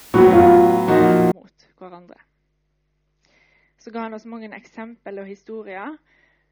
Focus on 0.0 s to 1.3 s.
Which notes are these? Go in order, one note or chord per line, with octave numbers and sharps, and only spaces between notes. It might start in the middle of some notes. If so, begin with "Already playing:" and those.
A2 F#3 B3 F#4
F4
A#2 F3 A#3 D#4 F#4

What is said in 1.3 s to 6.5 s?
mot hverandre. Så ga han oss mange eksempler og historier,